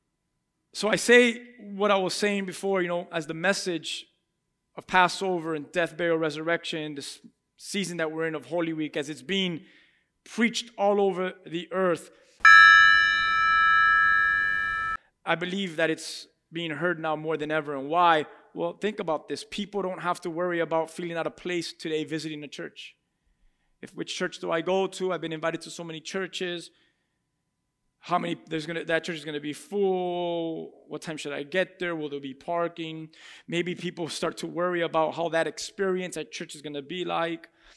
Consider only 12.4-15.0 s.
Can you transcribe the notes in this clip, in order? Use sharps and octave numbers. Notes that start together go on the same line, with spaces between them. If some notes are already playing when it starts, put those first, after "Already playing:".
E6 G#6 A6 D7